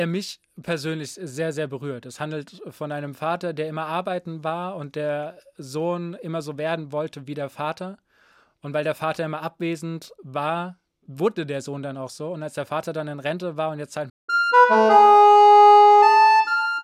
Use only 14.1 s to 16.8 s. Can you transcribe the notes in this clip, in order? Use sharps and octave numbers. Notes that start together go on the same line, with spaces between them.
F6
B4
A3
G#4
A5
F6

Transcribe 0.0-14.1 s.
er mich persönlich sehr, sehr berührt. Es handelt von einem Vater, der immer arbeiten war und der Sohn immer so werden wollte wie der Vater. Und weil der Vater immer abwesend war, wurde der Sohn dann auch so. Und als der Vater dann in Rente war und jetzt Zeit